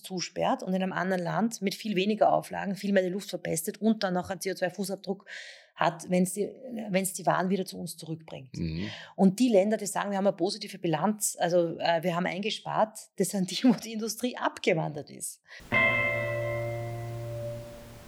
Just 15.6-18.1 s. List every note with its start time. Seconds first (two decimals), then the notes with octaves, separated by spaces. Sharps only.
15.72 A#2 C5 E5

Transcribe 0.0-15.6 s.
zusperrt und in einem anderen Land mit viel weniger Auflagen viel mehr die Luft verpestet und dann noch einen CO2-Fußabdruck hat, wenn es die, wenn's die Waren wieder zu uns zurückbringt. Mhm. Und die Länder, die sagen, wir haben eine positive Bilanz, also äh, wir haben eingespart, das sind die, wo die Industrie abgewandert ist.